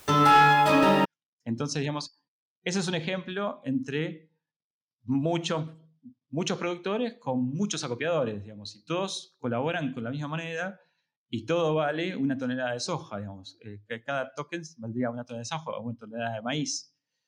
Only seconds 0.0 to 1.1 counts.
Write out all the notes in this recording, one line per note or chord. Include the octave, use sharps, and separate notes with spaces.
D3 A4
F5 G#5
C#4 D#4 E4 D#5
G3 A#5